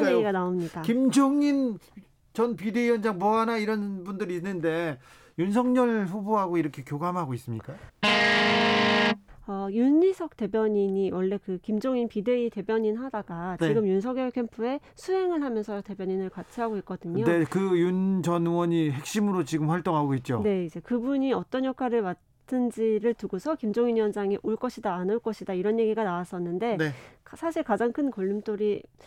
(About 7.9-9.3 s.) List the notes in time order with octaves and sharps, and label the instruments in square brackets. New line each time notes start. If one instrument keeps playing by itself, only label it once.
[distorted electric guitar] G#3 A#3